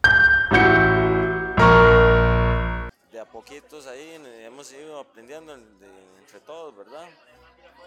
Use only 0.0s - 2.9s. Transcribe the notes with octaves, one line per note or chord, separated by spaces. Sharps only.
G6
A1 E4 F#4 G6 C#7
A#1 A#4 C#6